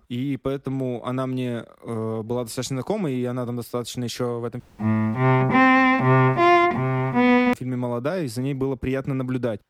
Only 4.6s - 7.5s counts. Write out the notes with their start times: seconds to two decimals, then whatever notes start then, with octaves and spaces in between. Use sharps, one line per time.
4.80 A2
5.17 C3
5.52 C4
6.03 C3
6.39 F4
6.74 C3
7.15 B3